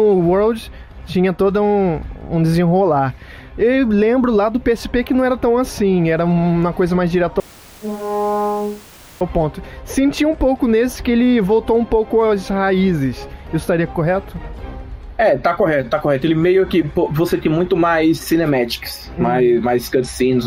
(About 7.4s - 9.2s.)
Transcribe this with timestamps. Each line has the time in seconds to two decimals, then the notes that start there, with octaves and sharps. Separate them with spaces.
7.85 G#3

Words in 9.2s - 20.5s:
ao ponto. Senti um pouco nesse que ele voltou um pouco às raízes. Isso estaria correto? É, tá correto, tá correto. Ele meio que. Você tem muito mais cinematics, hum. mais, mais cutscenes